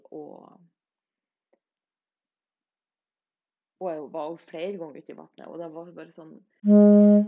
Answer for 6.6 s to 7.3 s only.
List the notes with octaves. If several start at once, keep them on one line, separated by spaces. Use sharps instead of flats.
G#3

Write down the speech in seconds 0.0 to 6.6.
Og, og jeg var jo flere ganger ute i vannet. Og det var bare sånn